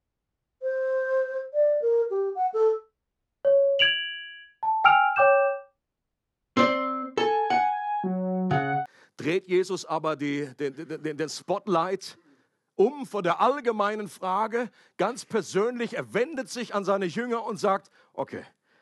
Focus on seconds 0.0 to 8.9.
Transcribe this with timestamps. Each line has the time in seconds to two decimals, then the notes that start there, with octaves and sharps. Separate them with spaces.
0.62 C5
1.53 D5
1.82 A#4
2.10 G4
2.35 F#5
2.54 A4
3.45 C#5
3.79 G#6 D7 F7 F#7
4.63 A5
4.84 G5 G#5 E6 F6 D7 F7
5.16 C#5 G5 D6 G6 E7
6.57 C4 C5 D5
7.17 A4 G#5
7.50 F#5
8.04 F#3
8.51 C#3 F#5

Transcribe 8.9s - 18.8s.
dreht Jesus aber die, den, den, den Spotlight um von der allgemeinen Frage ganz persönlich. Er wendet sich an seine Jünger und sagt, okay,